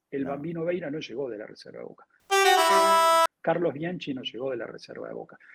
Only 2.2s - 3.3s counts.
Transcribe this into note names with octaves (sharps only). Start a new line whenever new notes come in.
G4
F#4
E4
G3 E4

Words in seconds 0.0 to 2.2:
El Bambino Veira no llegó de la reserva de Boca.